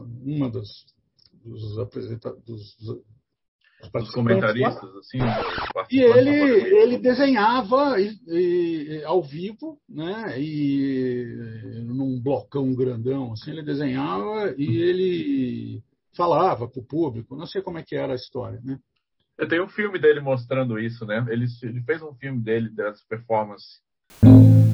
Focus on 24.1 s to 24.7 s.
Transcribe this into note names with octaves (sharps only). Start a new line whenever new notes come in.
A2 E3 C4